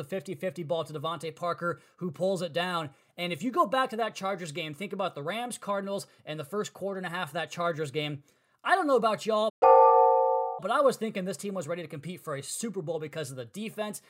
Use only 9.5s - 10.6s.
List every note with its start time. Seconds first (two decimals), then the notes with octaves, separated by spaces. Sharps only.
9.62 A#4 C5 F#5 G5 A5 D6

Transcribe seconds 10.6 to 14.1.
but I was thinking this team was ready to compete for a Super Bowl because of the defense,